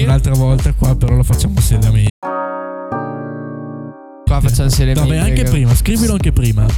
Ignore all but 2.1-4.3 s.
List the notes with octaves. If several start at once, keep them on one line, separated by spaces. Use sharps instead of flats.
F#3 C#4 D#4
A#2 D3 G4